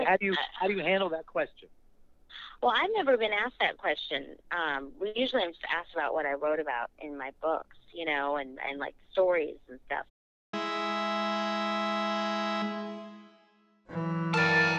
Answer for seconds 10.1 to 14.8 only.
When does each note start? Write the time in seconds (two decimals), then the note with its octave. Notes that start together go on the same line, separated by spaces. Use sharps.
10.53 G#3 E4
13.89 E3 F#3
14.34 A#4 D5 G5 A5 F6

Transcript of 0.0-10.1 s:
How do you how do you handle that question? Well, I've never been asked that question. Um, we usually I'm just asked about what I wrote about in my books, you know, and and like stories and stuff.